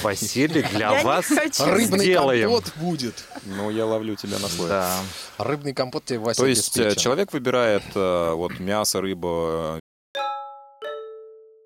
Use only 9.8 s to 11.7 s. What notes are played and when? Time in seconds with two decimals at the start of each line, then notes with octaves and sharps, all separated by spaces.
10.15 C#5 G#5 E6
10.82 A4 D5